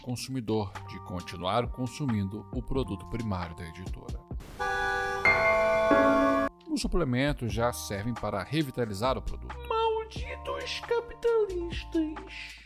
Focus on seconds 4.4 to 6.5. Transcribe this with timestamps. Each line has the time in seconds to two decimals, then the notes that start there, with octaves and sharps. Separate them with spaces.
4.60 G4 B4 G#5
5.25 A3 B4 D6 C7
5.91 C#4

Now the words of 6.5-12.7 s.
Os suplementos já servem para revitalizar o produto. Malditos capitalistas!